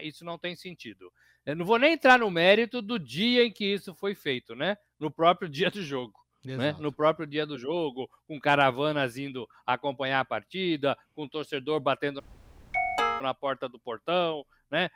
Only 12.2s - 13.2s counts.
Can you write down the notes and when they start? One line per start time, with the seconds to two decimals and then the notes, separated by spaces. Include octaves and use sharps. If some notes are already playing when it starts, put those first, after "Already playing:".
12.74 F5 F#5 C#7
12.98 A#3 G#4 E6 C7 F#7